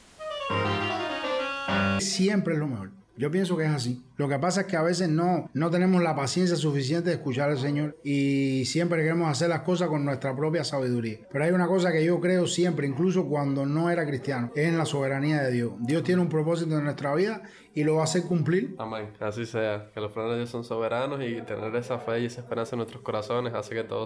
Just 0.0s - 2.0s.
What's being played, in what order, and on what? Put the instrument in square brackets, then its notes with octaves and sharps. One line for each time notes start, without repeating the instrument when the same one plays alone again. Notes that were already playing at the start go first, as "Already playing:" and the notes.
[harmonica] D#5
D5
C#5
[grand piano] G#2 [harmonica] A#4 C5
[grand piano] G#2 [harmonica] F4 G4
[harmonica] F4 G4
E4 F#4
D#4 F4
C#4 D#4
D#4
C4 D4
C#4
[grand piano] G2 [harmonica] F3 A#3 C#4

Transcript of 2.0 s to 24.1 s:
siempre es lo mejor. Yo pienso que es así. Lo que pasa es que a veces no, no tenemos la paciencia suficiente de escuchar al Señor y siempre queremos hacer las cosas con nuestra propia sabiduría. Pero hay una cosa que yo creo siempre, incluso cuando no era cristiano, es en la soberanía de Dios. Dios tiene un propósito en nuestra vida y lo va a hacer cumplir. Amén. Así sea. Que los planes de Dios son soberanos y tener esa fe y esa esperanza en nuestros corazones hace que todo